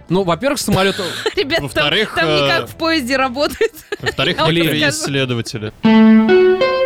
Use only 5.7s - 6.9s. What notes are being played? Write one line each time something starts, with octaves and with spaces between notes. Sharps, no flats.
A3
F#4
C5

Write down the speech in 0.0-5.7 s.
Ну, во-первых, самолет... Ребят, там, Во-вторых, там не э, как в поезде работает. Во-вторых, некоторые исследователи.